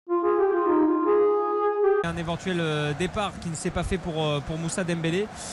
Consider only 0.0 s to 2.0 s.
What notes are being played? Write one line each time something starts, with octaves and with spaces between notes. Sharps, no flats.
F4
G#4
G4
F4
D#4
F4
G#4
G4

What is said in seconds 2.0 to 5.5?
un éventuel euh, départ qui ne s'est pas fait pour euh, pour Moussa Dembélé.